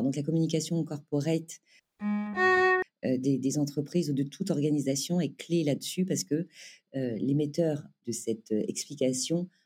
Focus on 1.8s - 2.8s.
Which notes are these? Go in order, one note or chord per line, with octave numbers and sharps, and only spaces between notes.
G#3
F#4